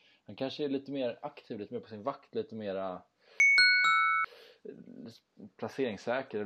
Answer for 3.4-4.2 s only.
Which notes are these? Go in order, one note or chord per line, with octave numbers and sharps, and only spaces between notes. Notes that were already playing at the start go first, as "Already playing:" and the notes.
Already playing: C#7
F#6
E6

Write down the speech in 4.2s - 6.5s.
eh, placeringssäker,